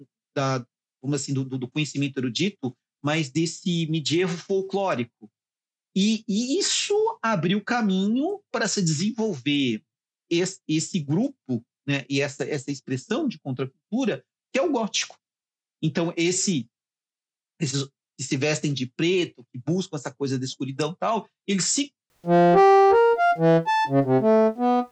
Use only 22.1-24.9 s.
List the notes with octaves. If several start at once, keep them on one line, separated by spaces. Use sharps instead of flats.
F3
G4
A#4
F5
E3
A5
C#3
C3
A3
B3